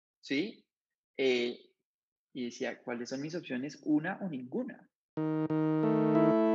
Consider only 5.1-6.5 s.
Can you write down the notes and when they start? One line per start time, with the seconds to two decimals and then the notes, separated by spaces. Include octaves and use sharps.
5.17 D#3
5.50 D#3
5.83 A3
6.15 E4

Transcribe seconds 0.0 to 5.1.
¿sí? Eh, y decía, ¿cuáles son mis opciones? Una o ninguna,